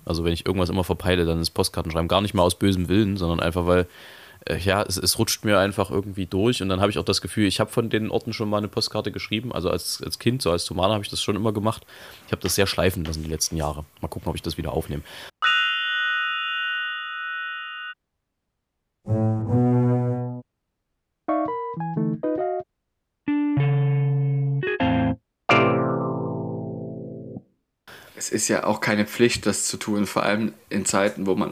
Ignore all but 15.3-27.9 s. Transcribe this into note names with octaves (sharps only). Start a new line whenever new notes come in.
D#6 E6 F#6 A#6 D#7 F7
A2
B2
D#4 D5 E5 F5 C#6
A#4 B5
E3 G#5
D3 E3 A3 D#4
D#4 F4 B4 D#5
F#4 D#5 F5
D4
C#3 A4
F#4 G#4
E2 A2 C4 C5 F5 A5
A1 C3 E3 C5 D5 F5